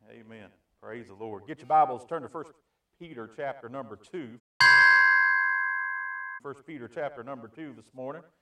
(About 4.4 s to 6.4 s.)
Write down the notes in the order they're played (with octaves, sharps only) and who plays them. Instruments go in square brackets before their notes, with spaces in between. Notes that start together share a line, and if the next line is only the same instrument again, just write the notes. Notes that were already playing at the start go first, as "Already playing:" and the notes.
[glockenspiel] B5 C6 G6 G#6 C7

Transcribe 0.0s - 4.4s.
Amen. Praise the Lord. Get your Bibles, turn to 1 Peter chapter number 2.